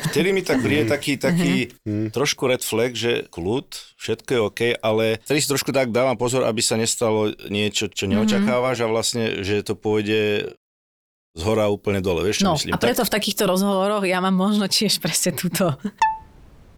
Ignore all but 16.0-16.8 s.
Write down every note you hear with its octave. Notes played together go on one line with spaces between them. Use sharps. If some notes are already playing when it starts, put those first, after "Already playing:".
A5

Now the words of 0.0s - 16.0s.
vtedy mi tak príde taký, taký trošku red flag, že kľud, všetko je OK, ale vtedy si trošku tak dávam pozor, aby sa nestalo niečo, čo neočakávaš a vlastne, že to pôjde z hora úplne dole, vieš čo No myslím? a preto v takýchto rozhovoroch ja mám možno tiež presne túto